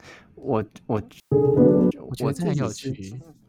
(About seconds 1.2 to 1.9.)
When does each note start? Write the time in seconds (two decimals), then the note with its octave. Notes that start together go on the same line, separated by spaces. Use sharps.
1.31 D3 G#4
1.56 F#3 A3 B3 D4 B4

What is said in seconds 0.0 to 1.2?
我我